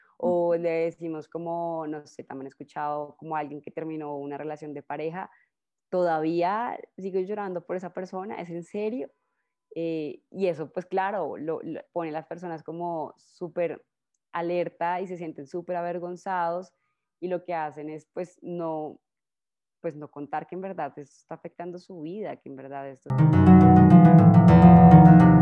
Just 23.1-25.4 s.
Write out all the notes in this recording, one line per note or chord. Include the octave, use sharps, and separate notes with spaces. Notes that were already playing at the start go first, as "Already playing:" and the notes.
Already playing: C3 G#3
D#3
F#2
F#3
B2
G#3
F3
E3
A2
C3
E2
F3
C3
D#3
D#2
C3